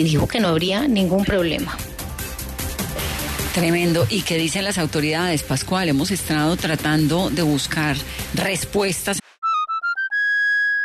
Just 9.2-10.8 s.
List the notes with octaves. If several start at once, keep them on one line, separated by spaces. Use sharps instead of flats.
E6
D#6
E6
F6
G6
G#6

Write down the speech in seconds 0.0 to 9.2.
dijo que no habría ningún problema. Tremendo. ¿Y qué dicen las autoridades, Pascual? Hemos estado tratando de buscar respuestas